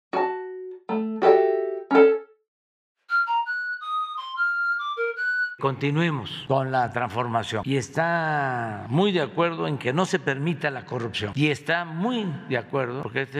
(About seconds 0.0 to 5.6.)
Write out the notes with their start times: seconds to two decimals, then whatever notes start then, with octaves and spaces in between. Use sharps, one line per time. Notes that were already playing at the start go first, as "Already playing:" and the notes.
0.13 F#4 A5
0.89 A3
1.22 F#4 G4 A4 E5
1.91 C#4 A4
3.10 F6
3.27 A#5
3.46 F#6
3.81 D#6
4.17 C6
4.36 F6
4.78 D6
4.97 A#4
5.17 F#6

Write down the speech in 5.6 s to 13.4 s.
continuemos con la transformación y está muy de acuerdo en que no se permita la corrupción y está muy de acuerdo porque este